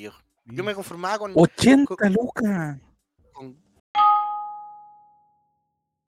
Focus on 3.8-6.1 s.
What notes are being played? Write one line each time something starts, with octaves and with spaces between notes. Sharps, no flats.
G#5 D#6